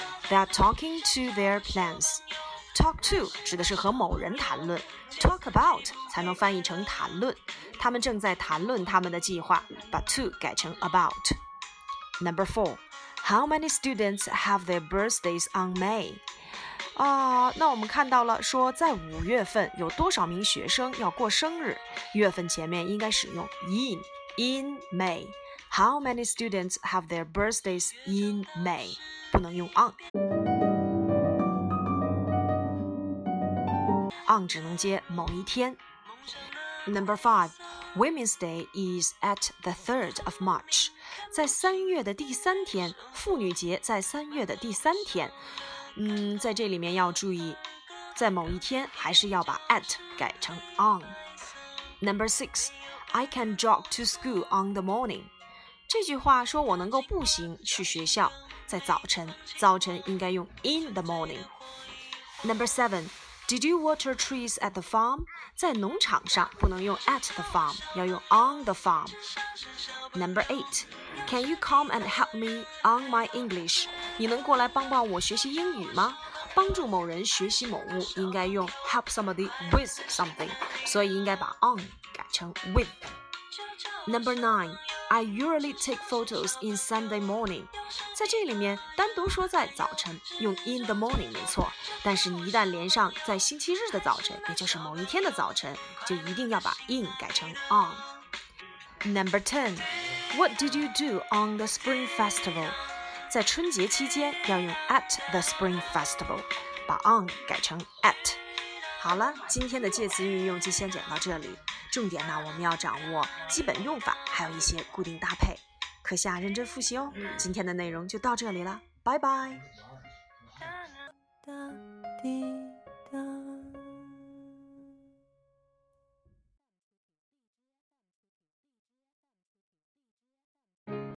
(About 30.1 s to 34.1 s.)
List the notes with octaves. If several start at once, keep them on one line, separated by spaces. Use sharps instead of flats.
G3 D5
A2 D#5
A1 F#5
G3 D#5
A1
A2
A1 D5
A1 D#5
F#3 D6
G1
G1 D#6
F#2 D6
G1 D#5
G1
D#5
G1 F#5
G1 D#5
G2
G2
G2
G2
F#3 F#5
G1 D#5
G1 F#5
A5
G2 G5
G3 A#5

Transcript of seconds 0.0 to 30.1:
they are talking to their plans. Talk to 指的是和某人谈论，talk about 才能翻译成谈论。他们正在谈论他们的计划，把 to 改成 about。Number four, how many students have their birthdays on May? 啊，那我们看到了，说在五月份有多少名学生要过生日？月份前面应该使用 in in May. How many students have their birthdays in May? 不能用 on